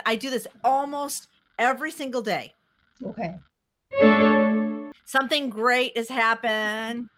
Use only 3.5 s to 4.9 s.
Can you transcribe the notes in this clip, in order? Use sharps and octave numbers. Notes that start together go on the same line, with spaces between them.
A3 D4 A4 C#5